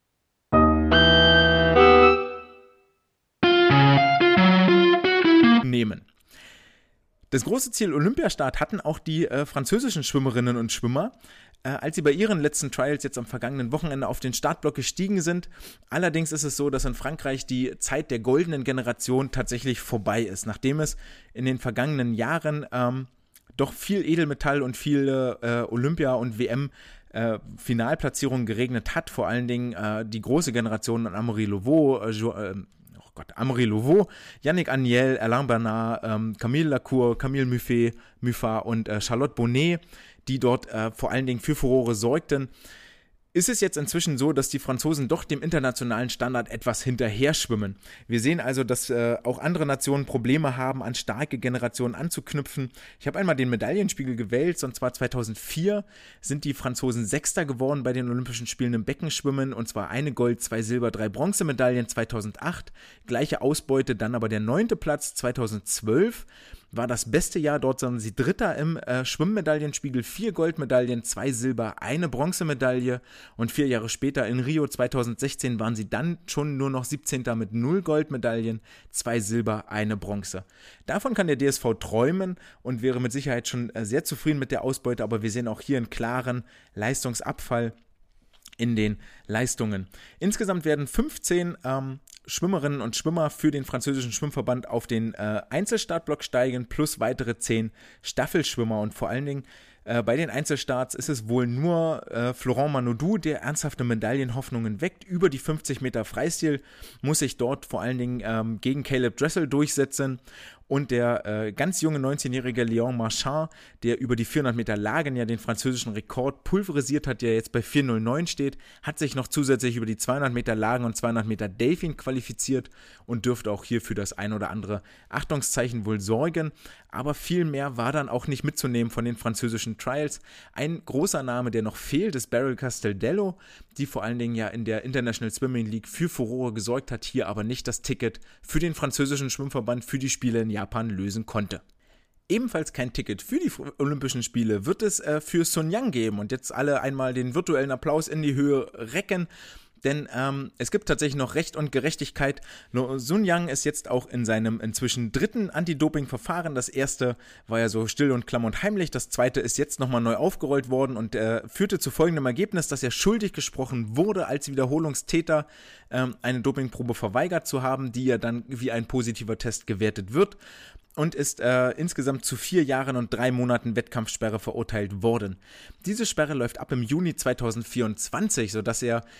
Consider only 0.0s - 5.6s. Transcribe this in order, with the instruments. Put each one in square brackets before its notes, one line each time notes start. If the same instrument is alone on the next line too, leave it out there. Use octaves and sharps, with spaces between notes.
[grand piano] D#2 D#5 D#6
[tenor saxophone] E3 [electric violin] G6
[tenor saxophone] B3 [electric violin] G4 E6
[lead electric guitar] F4
C#3
F5
F4
F#3
F4
F#4
E4
A#3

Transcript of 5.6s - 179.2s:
nehmen. Das große Ziel Olympiastart hatten auch die äh, französischen Schwimmerinnen und Schwimmer, äh, als sie bei ihren letzten Trials jetzt am vergangenen Wochenende auf den Startblock gestiegen sind. Allerdings ist es so, dass in Frankreich die Zeit der goldenen Generation tatsächlich vorbei ist, nachdem es in den vergangenen Jahren ähm, doch viel Edelmetall und viele äh, Olympia- und WM äh, geregnet hat, vor allen Dingen äh, die große Generation an Amory Louvaux, äh, äh, Gott, Amri Louveau, Yannick Agnel, Alain Bernard, ähm, Camille Lacour, Camille Muffet, Muffat und äh, Charlotte Bonnet, die dort äh, vor allen Dingen für Furore sorgten ist es jetzt inzwischen so, dass die Franzosen doch dem internationalen Standard etwas hinterher schwimmen. Wir sehen also, dass äh, auch andere Nationen Probleme haben, an starke Generationen anzuknüpfen. Ich habe einmal den Medaillenspiegel gewählt, und zwar 2004 sind die Franzosen Sechster geworden bei den Olympischen Spielen im Beckenschwimmen, und zwar eine Gold, zwei Silber, drei Bronzemedaillen 2008. Gleiche Ausbeute, dann aber der neunte Platz 2012 war das beste Jahr. Dort sind sie Dritter im äh, Schwimmmedaillenspiegel. Vier Goldmedaillen, zwei Silber, eine Bronzemedaille. Und vier Jahre später in Rio 2016 waren sie dann schon nur noch 17. mit null Goldmedaillen, zwei Silber, eine Bronze. Davon kann der DSV träumen und wäre mit Sicherheit schon äh, sehr zufrieden mit der Ausbeute. Aber wir sehen auch hier einen klaren Leistungsabfall in den Leistungen. Insgesamt werden 15 ähm, Schwimmerinnen und Schwimmer für den französischen Schwimmverband auf den äh, Einzelstartblock steigen, plus weitere zehn Staffelschwimmer und vor allen Dingen Äh, bei den Einzelstarts ist es wohl nur äh, Florent Manodou, der ernsthafte Medaillenhoffnungen weckt. Über die 50 Meter Freistil muss sich dort vor allen Dingen ähm, gegen Caleb Dressel durchsetzen und der äh, ganz junge 19-jährige Leon Marchand, der über die 400 Meter Lagen ja den französischen Rekord pulverisiert hat, der jetzt bei 4.09 steht, hat sich noch zusätzlich über die 200 Meter Lagen und 200 Meter Delfin qualifiziert und dürfte auch hier für das ein oder andere Achtungszeichen wohl sorgen. Aber viel mehr war dann auch nicht mitzunehmen von den französischen Trials. Ein großer Name, der noch fehlt, ist Beryl Castaldello, die vor allen Dingen ja in der International Swimming League für Furore gesorgt hat, hier aber nicht das Ticket für den französischen Schwimmverband für die Spiele in Japan lösen konnte. Ebenfalls kein Ticket für die Olympischen Spiele wird es äh, für Sun Yang geben und jetzt alle einmal den virtuellen Applaus in die Höhe recken denn ähm, es gibt tatsächlich noch Recht und Gerechtigkeit. Sun Yang ist jetzt auch in seinem inzwischen dritten Anti-Doping-Verfahren. Das erste war ja so still und klamm und heimlich. Das zweite ist jetzt nochmal neu aufgerollt worden und äh, führte zu folgendem Ergebnis, dass er schuldig gesprochen wurde, als Wiederholungstäter ähm, eine Dopingprobe verweigert zu haben, die ja dann wie ein positiver Test gewertet wird und ist äh, insgesamt zu vier Jahren und drei Monaten Wettkampfsperre verurteilt worden. Diese Sperre läuft ab im Juni 2024, sodass er